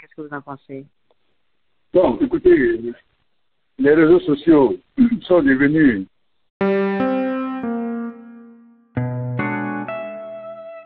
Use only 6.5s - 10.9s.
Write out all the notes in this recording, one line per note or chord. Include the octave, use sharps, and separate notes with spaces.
G3
C4
A#3
B2
G#3 D4 F#4 G#4 A4 C#5
E5